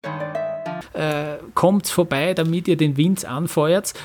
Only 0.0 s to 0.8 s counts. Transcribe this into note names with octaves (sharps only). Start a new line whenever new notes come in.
G2 D#3 G#3 C#5
D5
E5
D3 F3